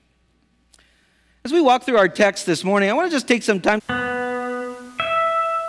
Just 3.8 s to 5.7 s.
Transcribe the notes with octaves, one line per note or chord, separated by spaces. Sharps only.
B3
E5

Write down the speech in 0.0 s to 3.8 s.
As we walk through our text this morning, I want to just take some time